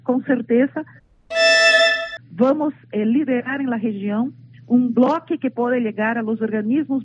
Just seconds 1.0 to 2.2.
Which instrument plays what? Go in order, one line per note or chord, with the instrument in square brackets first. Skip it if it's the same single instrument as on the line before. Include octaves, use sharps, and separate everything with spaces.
[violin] E5 A6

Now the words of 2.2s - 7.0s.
vamos eh, liderar na região um bloco que pode chegar a los organismos